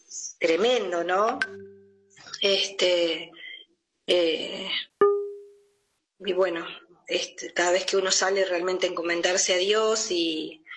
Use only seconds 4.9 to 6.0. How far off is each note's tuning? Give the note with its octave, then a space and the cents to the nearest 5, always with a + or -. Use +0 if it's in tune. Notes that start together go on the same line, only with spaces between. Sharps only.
G#4 -40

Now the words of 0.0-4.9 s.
tremendo, ¿no? Este, eh,